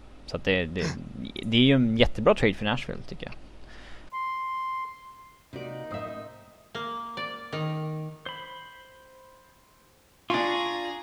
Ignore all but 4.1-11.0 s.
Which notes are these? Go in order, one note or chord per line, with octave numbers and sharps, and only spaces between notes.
C6
C3 A#3 D#4 F#4 D5
A1 C5 E5 D#6
A#3
D5
D#3
C5 B5
D4 F4 G#4 A#5 C#6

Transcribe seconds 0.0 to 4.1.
Så att det, det, det är ju en jättebra trade för Nashville tycker jag.